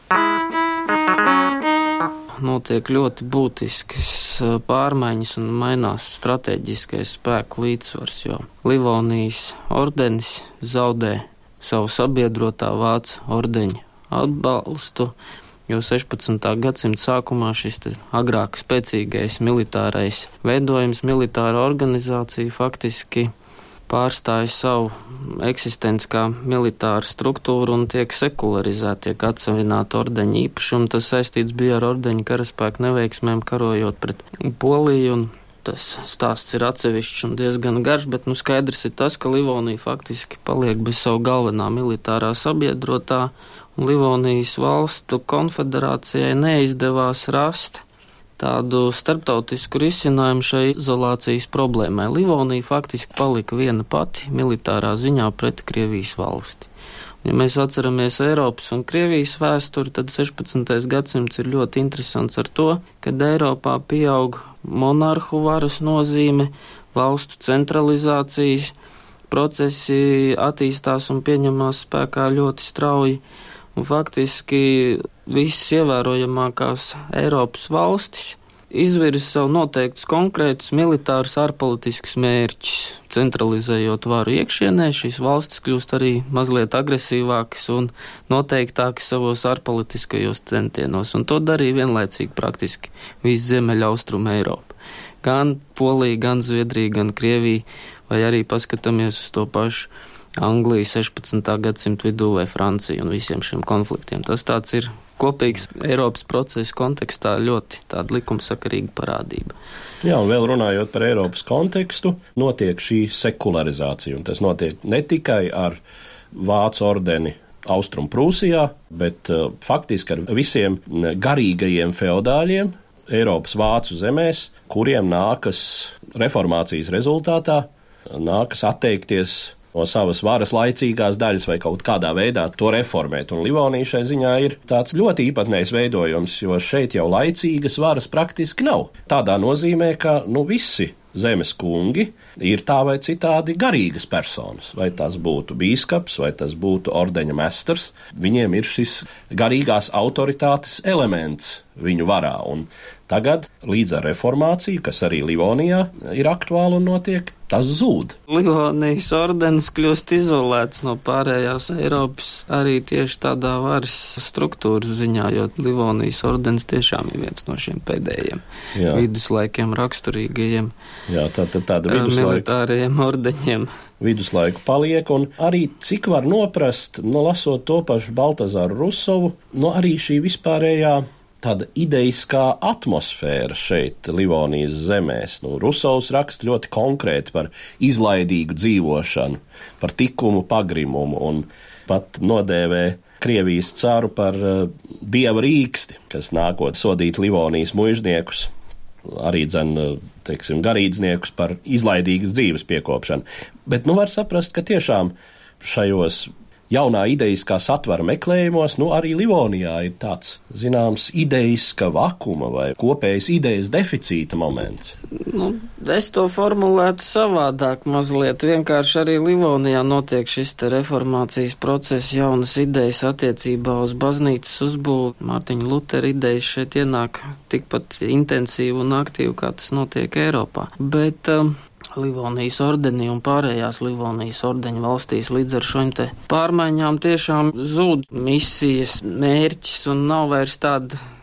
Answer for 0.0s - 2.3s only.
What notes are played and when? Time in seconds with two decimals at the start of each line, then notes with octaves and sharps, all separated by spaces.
0.11 F#3
0.14 G#3 E4
0.52 E4
0.88 G#3 D#4
1.08 F#3
1.18 G#3
1.26 F#3 C#4
1.63 D#4
2.00 E3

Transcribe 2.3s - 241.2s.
notiek ļoti būtiskas eh, pārmaiņas un mainās strateģiskais spēku līdzsvars, jo Livonijas ordenis zaudē savu sabiedrotā vācu ordeņa atbalstu. jo 16. gadsimta sākumā šis agrāk spēcīgais militārais veidojums, militāra organizācija faktiski pārstāja savu eksistenci kā militāru struktūru un tiek sekularizēta, tiek atsevināta ordeņa īpašuma. Tas saistīts bija ar ordeņa karaspēku neveiksmēm karojot pret Poliju. Tas stāsts ir atsevišķs un diezgan garš, bet nu, skaidrs ir tas, ka Livonija faktiski paliek bez savu galvenā militārā sabiedrotā, un Livonijas valstu konfederācijai neizdevās rast tādu starptautisku risinājumu šai izolācijas problēmai. Livonija faktiski palika viena pati militārā ziņā pret Krievijas valsti. Ja mēs atceramies Eiropas un Krievijas vēsturi, tad 16. gadsimts ir ļoti interesants ar to, kad Eiropā pieaug monarhu varas nozīme, valstu centralizācijas procesi attīstās un pieņemās spēkā ļoti strauji. Un faktiski visas ievērojamākās Eiropas valstis izvirza sev noteiktus konkrētus militārus ārpolitiskus mērķus. Centralizējot varu iekšienē, šīs valstis kļūst arī mazliet agresīvākas un noteiktākas savos ārpolitiskajos centienos, un to darīja vienlaicīgi praktiski visa Ziemeļa austruma Eiropa. Gan Polija, gan Zviedrija, gan Krievija, vai arī paskatāmies uz to pašu Anglija 16. gadsimta vidū vai Francija un visiem šiem konfliktiem. Tas tāds ir kopīgs Eiropas procesa kontekstā ļoti tāda likumsakarīga parādība. Jā, un vēl runājot par Eiropas kontekstu, notiek šī sekularizācija, un tas notiek ne tikai ar Vācu ordeni Austrum Prūsijā, bet uh, faktiski ar visiem garīgajiem feodāļiem, Eiropas vācu zemēs, kuriem nākas reformācijas rezultātā, nākas atteikties no savas varas laicīgās daļas vai kaut kādā veidā to reformēt. Un Livonija šai ziņā ir tāds ļoti īpatnējs veidojums, jo šeit jau laicīgas varas praktiski nav. Tādā nozīmē, ka nu visi zemes kungi ir tā vai citādi garīgas personas. Vai tas būtu bīskaps, vai tas būtu ordeņa mestars. Viņiem ir šis garīgās autoritātes elements viņu varā. Un tagad, līdz ar reformāciju, kas arī Livonijā ir aktuāla un notiek, tas zūd. Livonijas ordenis kļūst izolēts no pārējās Eiropas arī tieši tādā varas struktūras ziņā, jo Livonijas ordenis tiešām ir viens no šiem pēdējiem Jā. viduslaikiem raksturīgajiem Jā, tā, tā, tāda eh, viduslaika. militārajiem ordeņiem. Viduslaiku paliek, un arī cik var noprast, no lasot to pašu Baltazāru Rusovu, no arī šī vispārējā tāda idejiskā atmosfēra šeit, Livonijas zemēs. Nu, Rusovs raksta ļoti konkrēti par izlaidīgu dzīvošanu, par tikumu pagrimumu un pat nodēvē Krievijas caru par uh, dieva rīksti, kas nākot sodīt Livonijas mužniekus, arī dzen, teiksim, garīdzniekus par izlaidīgas dzīves piekopšanu. Bet nu var saprast, ka tiešām šajos jaunā idejiskā satvara meklējumos, nu arī Livonijā ir tāds, zināms, idejiska vakuma vai kopējas idejas deficīta moments. Nu, es to formulētu savādāk mazliet. Vienkārši arī Livonijā notiek šis reformācijas process, jaunas idejas attiecībā uz baznīcas uzbūvu. Mārtiņa Lutera idejas šeit ienāk tikpat intensīvi un aktīvi, kā tas notiek Eiropā. Bet, um, Livonijas ordenī un pārējās Livonijas ordeņa valstīs. Līdz ar šiem te pārmaiņām tiešām zūd misijas mērķis un nav vairs tāda